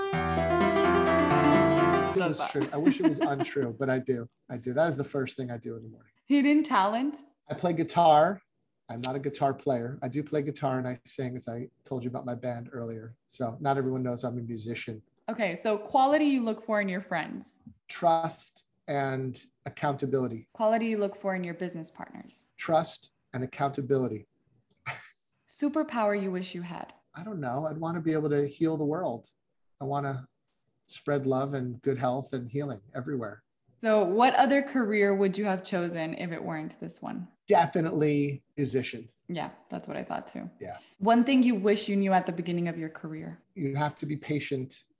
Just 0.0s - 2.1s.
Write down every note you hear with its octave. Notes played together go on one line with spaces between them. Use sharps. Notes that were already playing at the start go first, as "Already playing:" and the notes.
Already playing: G4
E2
E3 E4
F4
G3 E4
G4
F2 F4
G4
F2 E4
D4
D3 F4
E4
D4
G3 E4
E4
F2 F4
G4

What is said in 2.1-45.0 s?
it was that. true. I wish it was untrue, but I do. I do. That is the first thing I do in the morning. Hidden talent. I play guitar. I'm not a guitar player. I do play guitar and I sing, as I told you about my band earlier. So not everyone knows I'm a musician. Okay, so quality you look for in your friends. Trust and accountability. Quality you look for in your business partners. Trust and accountability. Superpower you wish you had. I don't know. I'd want to be able to heal the world. I want to spread love and good health and healing everywhere. So, what other career would you have chosen if it weren't this one? Definitely musician. Yeah, that's what I thought too. Yeah. One thing you wish you knew at the beginning of your career. You have to be patient